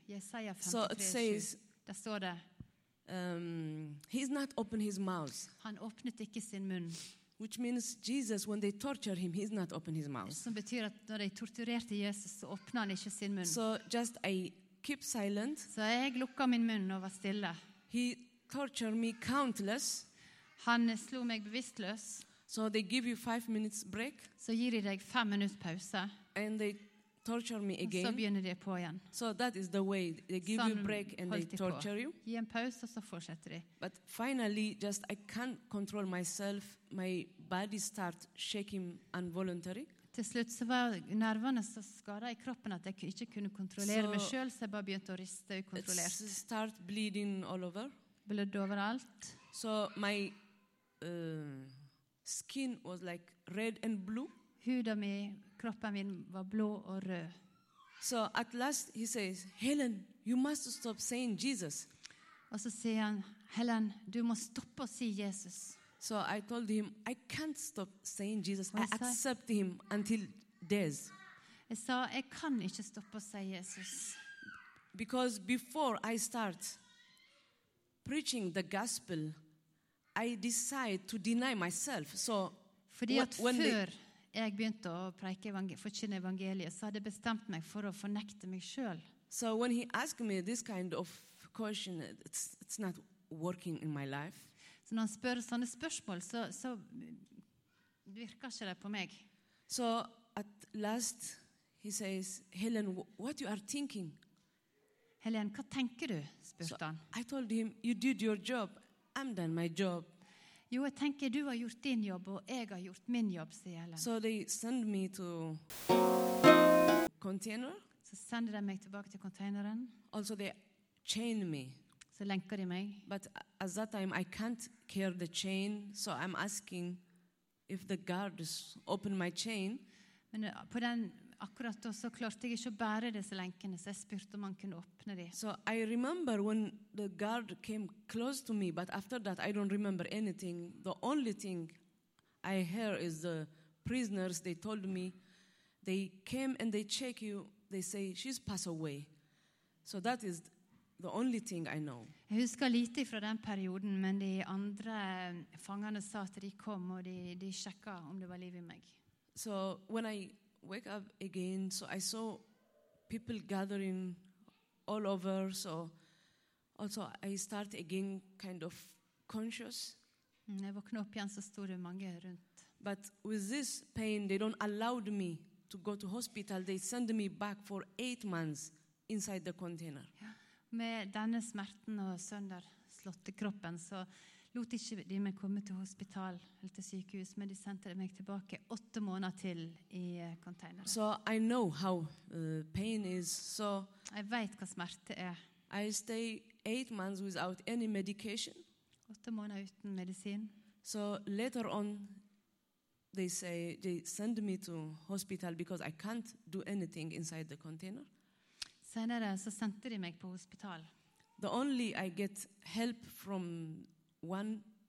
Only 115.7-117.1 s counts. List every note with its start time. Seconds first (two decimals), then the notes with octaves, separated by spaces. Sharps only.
115.89 F#3 A#3 C4
116.44 F3 C4 D#4 D#5
116.88 E4 F#5 G#5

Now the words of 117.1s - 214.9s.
container. Så sender de meg tilbake til containeren. Also they chain me. Så lenker de meg. But at that time I can't carry the chain. So I'm asking if the guards open my chain. Men eh, på den, akkurat da så klarte jeg ikke å bære disse lenkene, så jeg spurte om han kunne åpne dem. So I remember when the guard came close to me, but after that I don't remember anything. The only thing I hear is the prisoners, they told me, they came and they check you, they say, she's passed away. So that is the only thing I know. Jeg husker lite fra den perioden, men de andre eh, fangene sa at de kom, og de, de sjekka om det var liv i meg. So when I wake up again, so I saw people gathering all over. So also I start again kind of conscious. Mm, Når jeg våkna opp igjen, så sto det mange rundt. But with this pain, they don't allow me to go to hospital. They send me back for eight months inside the container. Med denne smerten og sønderslåtte kroppen så lot ikke de meg komme til hospital eller til sykehus, men de sendte meg tilbake åtte måneder til i eh, containeren. So I know how uh, pain is. So Jeg vet hva smerte er. I stay eight months without any medication. Åtte måneder uten medisin. So later on, they say they send me to hospital because I can't do anything inside the container. Senere så sendte de meg på hospital. The only I get help from one